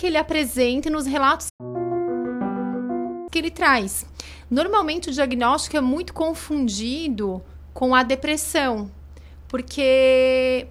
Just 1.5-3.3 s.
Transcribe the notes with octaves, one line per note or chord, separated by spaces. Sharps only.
B2
F4
F4
B3
B3
G3
B3
B3
F4
F4